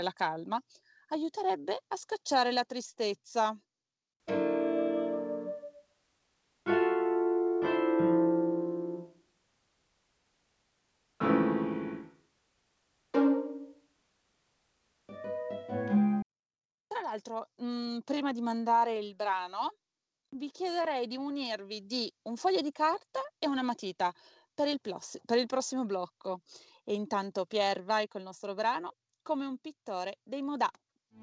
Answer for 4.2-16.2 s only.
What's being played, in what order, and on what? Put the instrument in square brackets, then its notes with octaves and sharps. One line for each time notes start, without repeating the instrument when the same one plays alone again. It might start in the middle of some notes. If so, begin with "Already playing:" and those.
[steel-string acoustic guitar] D3 F#3 A#3 [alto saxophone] E4 [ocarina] D5
[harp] F4 F#4 A4 E5 F5
D4 E4 C5 E5
F3
[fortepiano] G#1 F2 C#3 E3 A3 E6
[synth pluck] C#4 D4 A#4 C5 D5
[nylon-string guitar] D5 [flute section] D#5
[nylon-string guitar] B4
E5
[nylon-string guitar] A2 B3 E4 [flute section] B4 C#5 F#5
[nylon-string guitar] C#3 G#3 F4 [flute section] G5